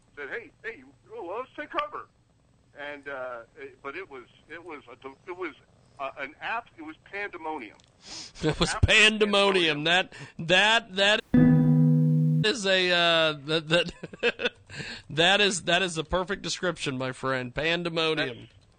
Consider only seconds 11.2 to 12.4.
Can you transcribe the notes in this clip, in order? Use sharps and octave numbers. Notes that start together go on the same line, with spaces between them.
D#3 B3